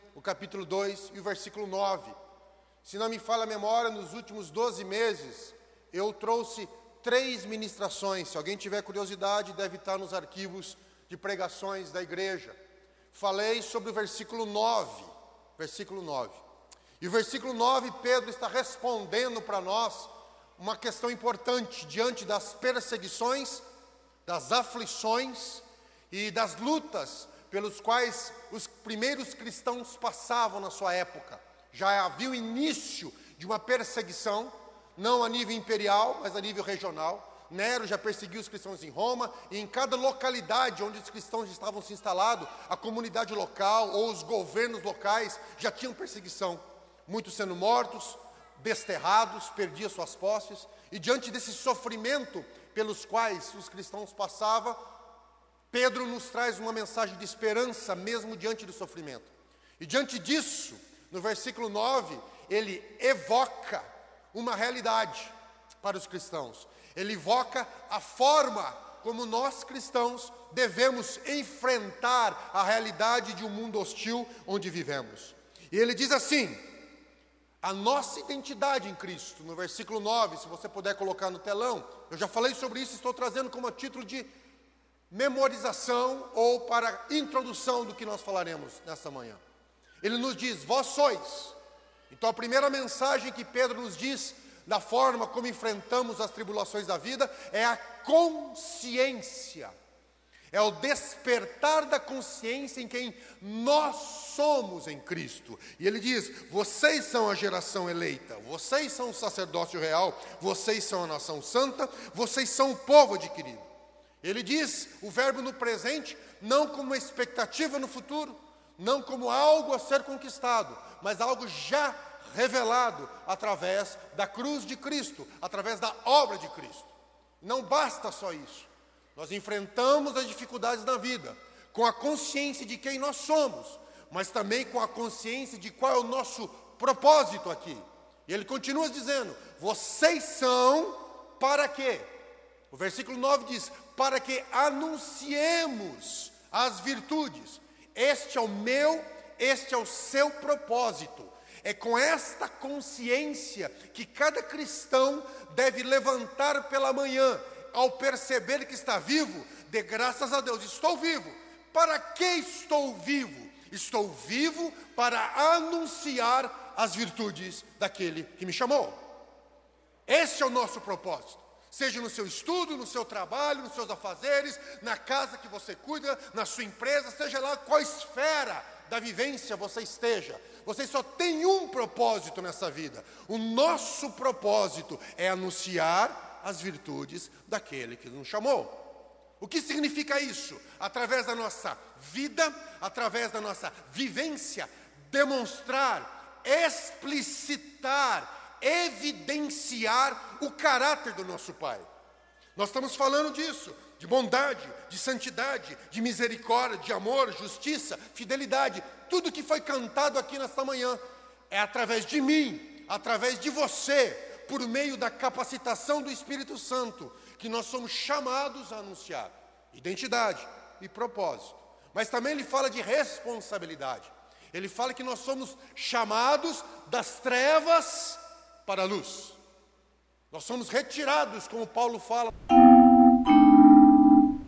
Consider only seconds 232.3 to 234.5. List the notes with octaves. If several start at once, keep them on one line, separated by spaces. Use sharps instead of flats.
B3 C4 E4 F5 G5
A3 C4 D4 D#4 G5 B5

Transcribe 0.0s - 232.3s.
o capítulo 2 e o versículo 9. Se não me falha a memória, nos últimos 12 meses, eu trouxe três ministrações. Se alguém tiver curiosidade, deve estar nos arquivos de pregações da igreja. Falei sobre o versículo 9. Versículo 9. E o versículo 9, Pedro está respondendo para nós uma questão importante diante das perseguições, das aflições e das lutas pelos quais os primeiros cristãos passavam na sua época. Já havia o início de uma perseguição não a nível imperial, mas a nível regional. Nero já perseguiu os cristãos em Roma, e em cada localidade onde os cristãos estavam se instalados, a comunidade local ou os governos locais já tinham perseguição. Muitos sendo mortos, desterrados, perdiam suas posses, e diante desse sofrimento pelos quais os cristãos passavam, Pedro nos traz uma mensagem de esperança, mesmo diante do sofrimento. E diante disso, no versículo 9, ele evoca uma realidade para os cristãos. Ele evoca a forma como nós cristãos devemos enfrentar a realidade de um mundo hostil onde vivemos. E ele diz assim: a nossa identidade em Cristo, no versículo 9, se você puder colocar no telão, eu já falei sobre isso, estou trazendo como título de memorização ou para introdução do que nós falaremos nessa manhã. Ele nos diz: Vós sois então, a primeira mensagem que Pedro nos diz da forma como enfrentamos as tribulações da vida é a consciência. É o despertar da consciência em quem nós somos em Cristo. E ele diz: vocês são a geração eleita, vocês são o sacerdócio real, vocês são a nação santa, vocês são o povo adquirido. Ele diz o verbo no presente, não como uma expectativa no futuro, não como algo a ser conquistado, mas algo já revelado através da cruz de Cristo, através da obra de Cristo. Não basta só isso. Nós enfrentamos as dificuldades da vida com a consciência de quem nós somos, mas também com a consciência de qual é o nosso propósito aqui. E ele continua dizendo: vocês são para quê? O versículo 9 diz: para que anunciemos as virtudes. Este é o meu, este é o seu propósito. É com esta consciência que cada cristão deve levantar pela manhã, ao perceber que está vivo, de graças a Deus, estou vivo. Para que estou vivo? Estou vivo para anunciar as virtudes daquele que me chamou. Esse é o nosso propósito seja no seu estudo, no seu trabalho, nos seus afazeres, na casa que você cuida, na sua empresa, seja lá qual esfera da vivência você esteja. Você só tem um propósito nessa vida. O nosso propósito é anunciar as virtudes daquele que nos chamou. O que significa isso? Através da nossa vida, através da nossa vivência, demonstrar, explicitar, evidenciar o caráter do nosso Pai. Nós estamos falando disso, de bondade, de santidade, de misericórdia, de amor, justiça, fidelidade. Tudo que foi cantado aqui nesta manhã é através de mim, através de você, por meio da capacitação do Espírito Santo, que nós somos chamados a anunciar identidade e propósito. Mas também ele fala de responsabilidade. Ele fala que nós somos chamados das trevas para a luz. Nós somos retirados, como Paulo fala